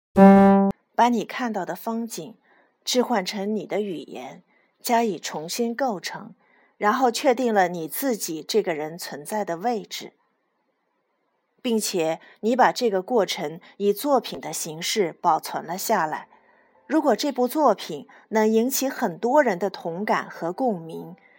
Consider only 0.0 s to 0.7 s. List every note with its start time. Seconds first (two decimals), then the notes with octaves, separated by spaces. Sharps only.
0.17 G3